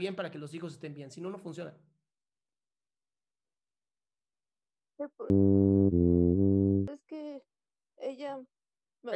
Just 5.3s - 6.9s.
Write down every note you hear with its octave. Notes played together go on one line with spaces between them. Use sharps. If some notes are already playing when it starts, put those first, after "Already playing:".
Already playing: G2
F2
G2